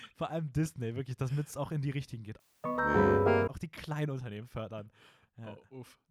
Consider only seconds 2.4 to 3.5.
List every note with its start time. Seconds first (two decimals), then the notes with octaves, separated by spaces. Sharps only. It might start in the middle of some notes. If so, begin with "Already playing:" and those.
2.64 B3 D#5 C#6
2.78 D2 B4 A#5 E6 G6
2.94 G2 C4 F#4 G#4 B4 C#5
3.26 A#3 G4 A#4 D5 E5 F5